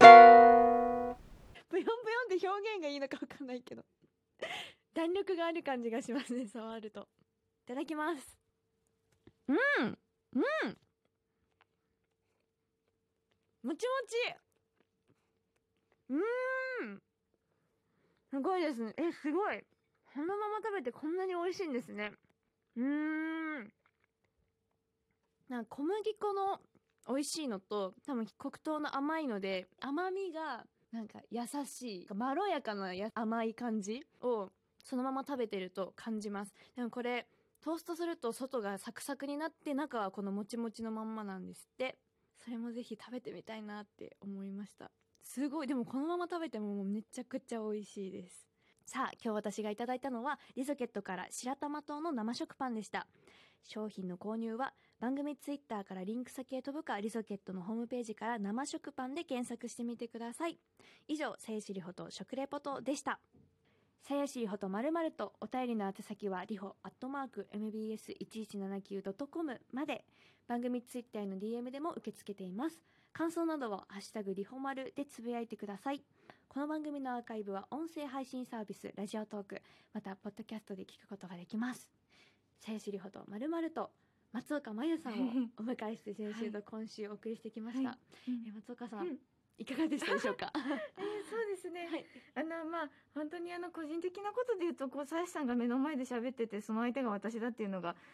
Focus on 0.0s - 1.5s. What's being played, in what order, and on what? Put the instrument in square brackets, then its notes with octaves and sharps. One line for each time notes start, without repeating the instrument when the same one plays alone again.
[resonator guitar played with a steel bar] B3 F#4 A#4 F5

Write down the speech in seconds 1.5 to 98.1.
ぷよんぷよんって表現がいいのかわかんないけど。弾力がある感じがしますね触ると。いただきます。うんうん。もちもち。うーん。すごいですね。えすごい。このまま食べてこんなに美味しいんですね。うーん。なんか小麦粉の美味しいのと多分黒糖の甘いので甘みがなんか優しいまろやかな甘い感じをそのまま食べてると感じます。でもこれトーストすると外がサクサクになって中はこのもちもちのまんまなんですって。それもぜひ食べてみたいなって思いました。すごい。でもこのまま食べてももうめちゃくちゃ美味しいです。さあ今日私がいただいたのはリゾケットから白玉糖の生食パンでした。商品の購入は番組ツイッターからリンク先へ飛ぶかリゾケットのホームページから生食パンで検索してみてください。以上さゆしりほと食レポとでした。さやしりほとまるまるとお便りの宛先はりほアットマーク mbs1179.com まで。番組ツイッターへの DM でも受け付けています。感想などはハッシュタグりほまるでつぶやいてください。この番組のアーカイブは音声配信サービスラジオトークまたポッドキャストで聞くことができます。さやしりほとまるまると松岡真優さんをお迎えして先週と今週お送りしてきました、はい。うん。え松岡さん、うんいかがでしたでしょうか？えーそうですね、はい。あのまあ本当にあの個人的なことで言うとこうさやしさんが目の前で喋っててその相手が私だっていうのが